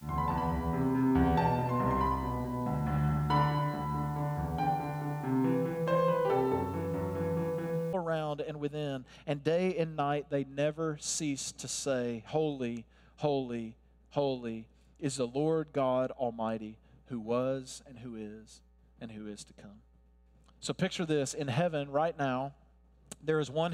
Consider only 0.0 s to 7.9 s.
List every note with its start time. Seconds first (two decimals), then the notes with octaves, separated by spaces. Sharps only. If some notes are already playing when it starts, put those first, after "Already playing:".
Already playing: D2
0.09 E2 C6
0.18 B5
0.28 E2 A5
0.38 B5
0.51 E2
0.73 C3
0.95 C3
1.15 E2
1.37 B2 A5
1.58 B2
1.69 C6
1.80 C2
1.91 C6
2.01 C2 B5
2.23 B2
2.44 B2
2.66 D2
2.86 D2
3.09 D2
3.30 D3 B5
3.51 D3
3.73 D2
3.94 D3
4.16 D3
4.37 E2
4.58 D3 G5
4.80 D3
5.01 D3
5.23 C3
5.44 E3
5.65 E3
5.87 E3 C5
6.08 E3 B4
6.25 G4
6.30 C3 A4
6.51 F#2 A4
6.73 E3
6.94 F#2
7.15 E3
7.37 E3
7.58 E3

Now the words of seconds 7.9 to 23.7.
around and within, and day and night they never cease to say, Holy, holy, holy is the Lord God Almighty, who was and who is and who is to come. So picture this in heaven right now, there is one